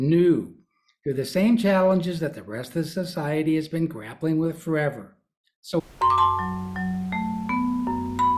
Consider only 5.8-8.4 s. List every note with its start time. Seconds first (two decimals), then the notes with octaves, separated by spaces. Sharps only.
6.01 F#2 C6
6.10 D6
6.18 A5 C6
6.39 F#3
6.76 F#3
7.12 A3
7.49 B3
7.87 F#2
8.19 B5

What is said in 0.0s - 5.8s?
new. They're the same challenges that the rest of society has been grappling with forever. So,